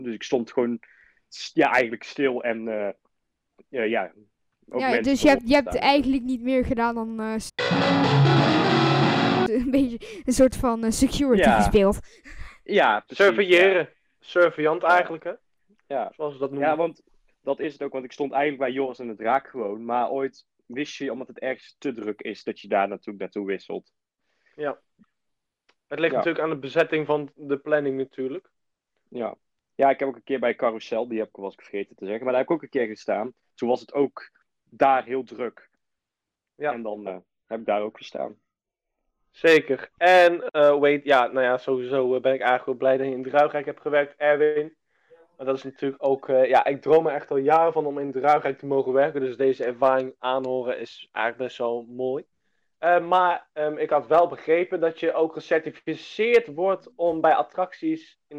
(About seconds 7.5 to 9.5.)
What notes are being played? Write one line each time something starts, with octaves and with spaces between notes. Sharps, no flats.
B4 C#5
F3 A#3 C#4
B4 C#5
C#3 A4 B4
E4 F#4
F3 A#3 C#4 E4
D#4 F4
G4
C#3 E4 F#4
F3 A#3 C#4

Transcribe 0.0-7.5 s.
Dus ik stond gewoon, ja, eigenlijk stil en, eh, ja, ja. Ja, dus je hebt, je hebt eigenlijk niet meer gedaan dan eh,